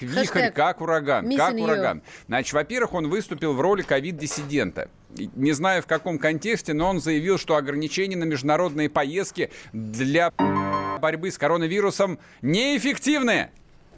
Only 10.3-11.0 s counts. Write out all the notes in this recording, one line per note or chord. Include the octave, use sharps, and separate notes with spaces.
G2 D3 G3 A#5
C6
C6